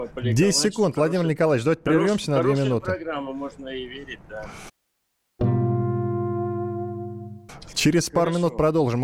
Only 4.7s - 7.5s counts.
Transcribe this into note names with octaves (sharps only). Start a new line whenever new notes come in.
G#2 B2 G3 F4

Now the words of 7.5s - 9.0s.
Через пару минут продолжим.